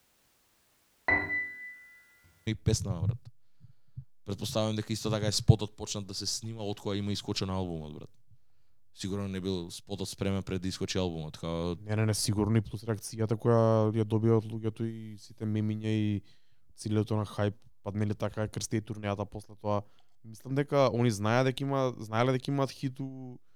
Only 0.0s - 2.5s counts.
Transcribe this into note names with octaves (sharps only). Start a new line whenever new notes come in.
B6